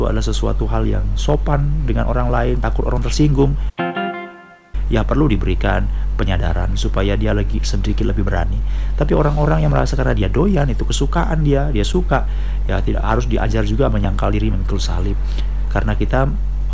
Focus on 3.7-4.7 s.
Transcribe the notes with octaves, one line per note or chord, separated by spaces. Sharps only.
F3 C4 F4
G3 F4
F4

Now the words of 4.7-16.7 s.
ya perlu diberikan penyadaran supaya dia lagi sedikit lebih berani. Tapi orang-orang yang merasa karena dia doyan itu kesukaan dia, dia suka, ya tidak harus diajar juga menyangkal diri memikul salib. Karena kita